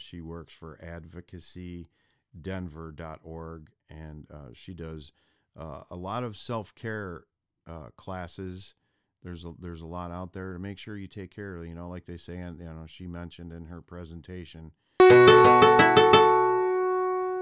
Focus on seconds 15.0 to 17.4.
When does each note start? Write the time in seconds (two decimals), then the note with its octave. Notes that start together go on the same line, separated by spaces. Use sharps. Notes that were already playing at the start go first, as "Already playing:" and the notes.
Already playing: F#4
15.10 B2
15.27 A4
15.44 B2
15.62 A4
15.79 E4
15.96 A4
16.13 A4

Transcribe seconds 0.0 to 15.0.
She works for advocacydenver.org, and uh, she does uh, a lot of self care uh, classes. There's a, there's a lot out there to make sure you take care of. You know, like they say, and you know, she mentioned in her presentation,